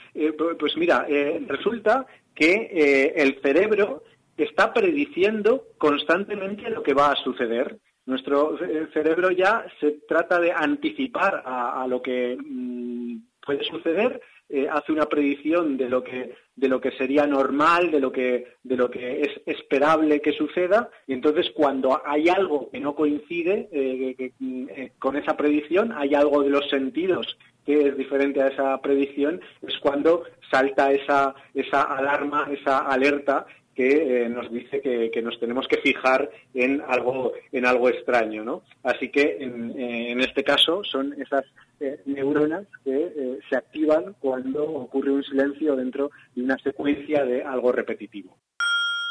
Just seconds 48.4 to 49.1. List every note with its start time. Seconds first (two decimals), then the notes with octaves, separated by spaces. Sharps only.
48.60 F6